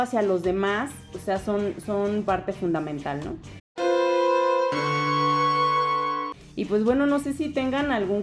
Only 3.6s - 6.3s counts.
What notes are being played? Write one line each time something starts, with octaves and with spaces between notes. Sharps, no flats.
F4 B4 C5
D3 B4 C6 C#6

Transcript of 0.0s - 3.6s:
hacia los demás, o sea, son, son parte fundamental, ¿no?